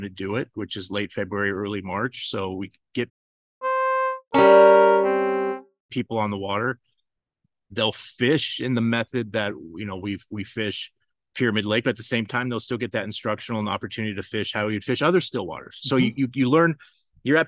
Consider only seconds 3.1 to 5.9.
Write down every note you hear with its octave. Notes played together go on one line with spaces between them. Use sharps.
C5
G3 C#4 A#4
C4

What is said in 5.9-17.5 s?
people on the water. They'll fish in the method that you know we we fish pyramid lake but at the same time they'll still get that instructional and opportunity to fish how you'd fish other still waters. So you, you you learn you're at